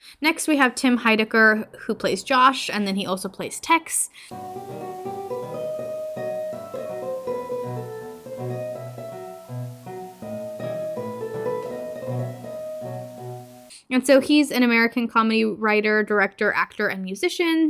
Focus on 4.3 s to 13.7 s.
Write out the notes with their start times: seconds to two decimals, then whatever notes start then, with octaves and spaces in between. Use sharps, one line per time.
4.31 G2 F#4
4.56 G4
4.69 D#3 G3
4.81 F#4
5.04 G2 G4
5.30 B4
5.42 D#3 G3
5.54 D#5
5.79 G2 D#5
6.16 F#3 D#5
6.53 G2 E5
6.74 C5
6.78 D#5
6.89 F#3
7.02 C5
7.27 E2 B4
7.51 B4
7.63 B2 F#3
7.76 A4
8.01 E2
8.26 C5
8.37 B2 F#3
8.50 D#5
8.75 B2 E5
8.98 E5
9.12 F#3
9.48 B2
9.86 F#3
10.22 A2 D#5
10.59 E3 G3 D#5
10.96 A2 B4
11.21 A4
11.34 E3 G3
11.46 B4
11.65 E5
11.70 E2 D#5
11.95 D#5
12.02 C5
12.07 B2 F#3 D#5
12.19 E5
12.44 E2 D#5
12.81 B2 F#3
13.18 B2